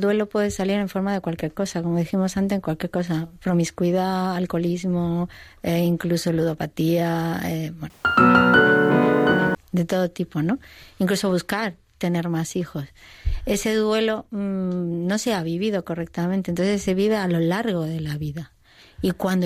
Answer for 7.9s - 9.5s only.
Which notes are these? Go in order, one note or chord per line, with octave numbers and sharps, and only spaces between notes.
F6
B2 F#3 B3 E6
F6
D3 F#3 A3 F#6
D3 F3 G#3 B3
D#3 F#3 A#3 F#6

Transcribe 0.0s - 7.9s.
duelo puede salir en forma de cualquier cosa, como dijimos antes, en cualquier cosa, promiscuidad, alcoholismo, eh, incluso ludopatía, eh,